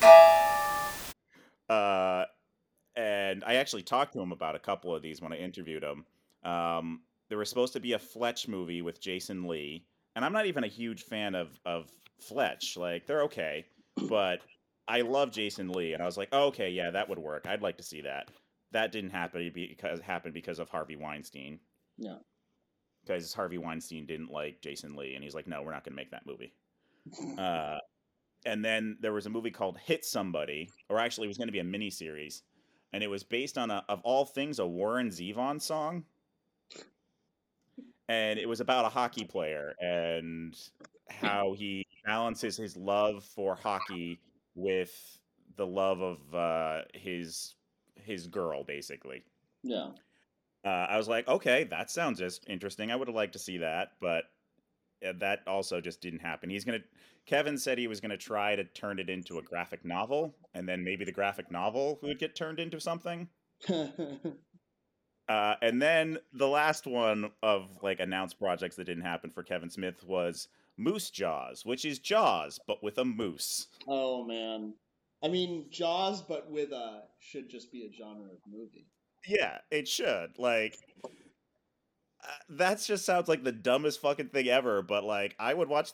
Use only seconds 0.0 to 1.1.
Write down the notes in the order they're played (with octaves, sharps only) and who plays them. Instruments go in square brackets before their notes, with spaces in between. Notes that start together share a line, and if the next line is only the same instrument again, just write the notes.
[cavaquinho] D5 E5 G#5 A#5